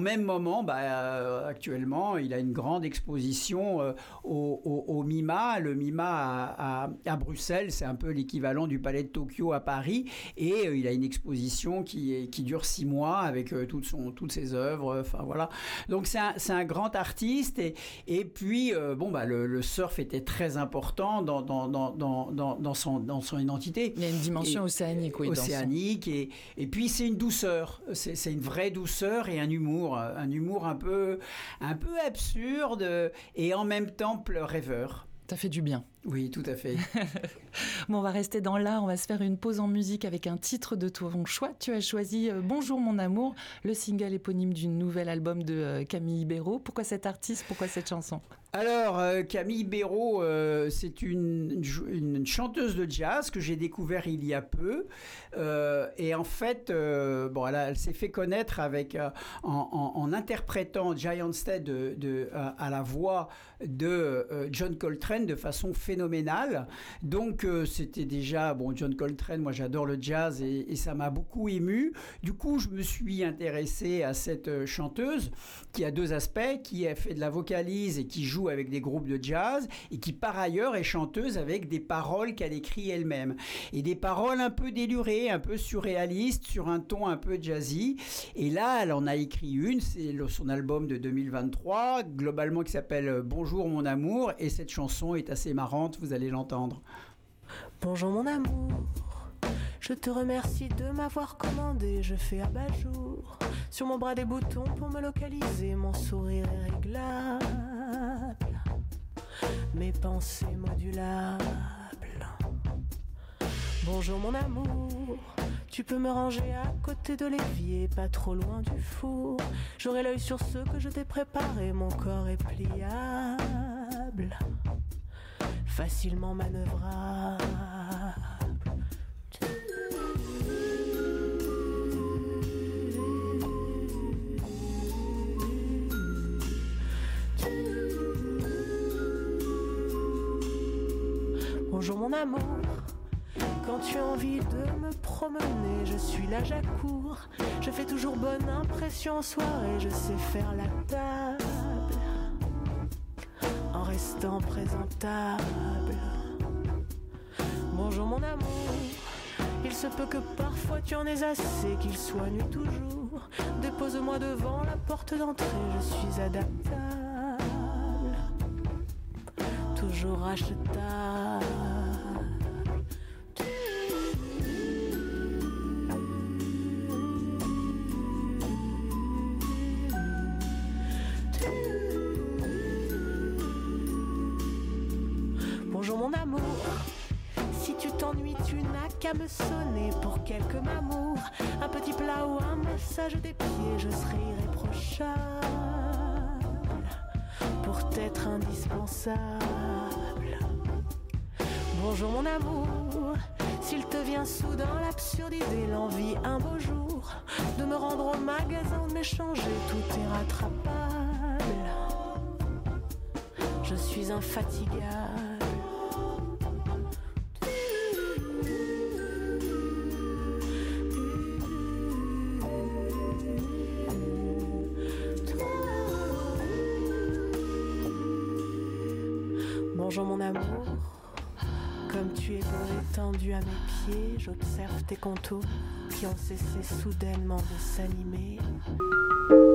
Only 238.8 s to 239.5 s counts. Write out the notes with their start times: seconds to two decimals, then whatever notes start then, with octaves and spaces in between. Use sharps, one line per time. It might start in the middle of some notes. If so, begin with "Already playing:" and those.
Already playing: F#4 D#6
238.92 F6
239.10 D#6
239.30 D#4 A4 C5